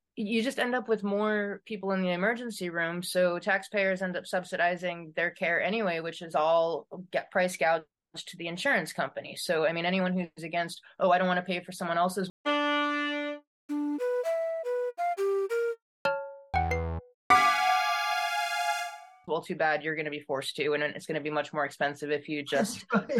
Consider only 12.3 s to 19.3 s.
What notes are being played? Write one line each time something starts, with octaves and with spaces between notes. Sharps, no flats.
D4
D4
B4
E5
B4
F5
G4
A#4
C#5 A5 F6
E2 F#5 G5
B4 C7
F5 F#5 G#5 D6 B6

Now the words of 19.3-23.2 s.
well, too bad, you're going to be forced to. And it's going to be much more expensive if you just right.